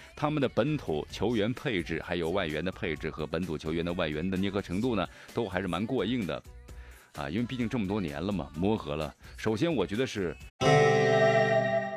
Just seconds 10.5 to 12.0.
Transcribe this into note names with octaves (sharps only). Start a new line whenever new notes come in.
B2 D3 G3 C4 G4 E5 E6 A#6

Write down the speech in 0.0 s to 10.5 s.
他们的本土球员配置，还有外援的配置和本土球员的外援的捏合程度呢，都还是蛮过硬的，啊，因为毕竟这么多年了嘛，磨合了。首先，我觉得是，